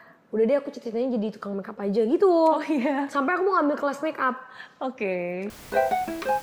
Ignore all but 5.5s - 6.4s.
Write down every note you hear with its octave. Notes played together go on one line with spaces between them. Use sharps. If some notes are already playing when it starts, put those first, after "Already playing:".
B4 C5 E5 G5
F#5
E4
C5 G#5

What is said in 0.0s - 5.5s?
udah deh aku ceritanya jadi tukang makeup aja gitu. Oh iya. Sampai aku mau ngambil kelas makeup Oke.